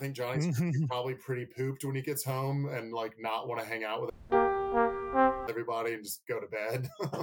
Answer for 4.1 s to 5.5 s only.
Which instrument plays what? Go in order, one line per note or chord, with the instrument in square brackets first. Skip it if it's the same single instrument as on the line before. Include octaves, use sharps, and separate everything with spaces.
[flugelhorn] A#3 [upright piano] G4
[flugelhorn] A#3
C4